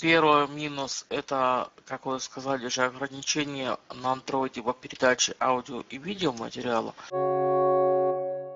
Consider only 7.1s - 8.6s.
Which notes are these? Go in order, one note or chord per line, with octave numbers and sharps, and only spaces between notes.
C#3 F#4 C#5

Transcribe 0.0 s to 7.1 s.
первый минус это, как вы сказали же, ограничение на андроиде по передаче аудио и видеоматериала.